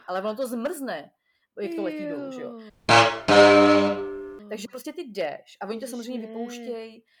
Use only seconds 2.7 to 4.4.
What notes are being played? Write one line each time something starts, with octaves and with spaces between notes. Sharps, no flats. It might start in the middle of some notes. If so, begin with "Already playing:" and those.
A2
G2